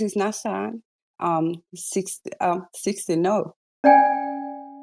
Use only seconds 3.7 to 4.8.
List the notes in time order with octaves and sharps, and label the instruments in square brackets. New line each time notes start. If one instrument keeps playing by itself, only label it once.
[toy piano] C#4 D5 G5 G#5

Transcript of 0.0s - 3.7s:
is Nasan, um, 60, um, 60, no,